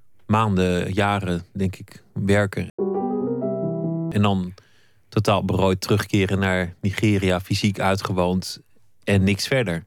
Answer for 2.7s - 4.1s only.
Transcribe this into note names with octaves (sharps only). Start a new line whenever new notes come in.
G3 F#4
G4
B3
G#4
C3
A#4
G3 E5
E3
E3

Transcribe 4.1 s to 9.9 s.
En dan totaal berooid terugkeren naar Nigeria, fysiek uitgewoond en niks verder.